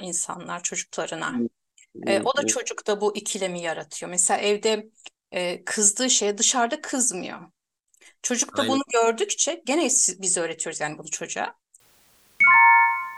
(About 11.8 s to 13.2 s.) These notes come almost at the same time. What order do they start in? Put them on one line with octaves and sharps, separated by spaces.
C#7 F6 C6 A6 A#5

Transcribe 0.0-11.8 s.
insanlar çocuklarına. Ee, o da çocukta bu ikilemi yaratıyor. Mesela evde e, kızdığı şeye dışarıda kızmıyor. Çocuk da Aynen. bunu gördükçe gene biz öğretiyoruz yani bunu çocuğa.